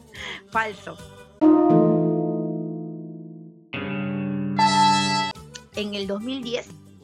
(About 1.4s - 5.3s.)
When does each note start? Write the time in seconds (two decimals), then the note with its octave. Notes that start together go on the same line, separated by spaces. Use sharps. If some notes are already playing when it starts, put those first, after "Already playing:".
1.41 D#4 F4 D#5
1.70 E3 A3
3.74 G2 C#3
4.59 G#4 E5 A5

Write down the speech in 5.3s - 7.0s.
En el 2010